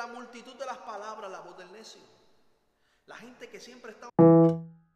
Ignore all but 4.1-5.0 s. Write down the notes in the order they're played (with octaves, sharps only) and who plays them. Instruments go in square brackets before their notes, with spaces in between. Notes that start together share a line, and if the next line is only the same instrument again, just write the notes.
[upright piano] E3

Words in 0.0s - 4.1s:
la multitud de las palabras la voz del necio. La gente que siempre está